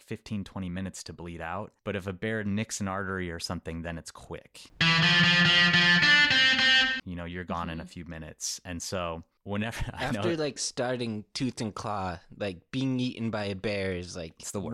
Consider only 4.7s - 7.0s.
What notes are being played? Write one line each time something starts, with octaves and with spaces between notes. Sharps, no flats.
E3
F3
F3
F3
F3
D4
C4
C4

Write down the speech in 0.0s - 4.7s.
15, 20 minutes to bleed out. But if a bear nicks an artery or something, then it's quick.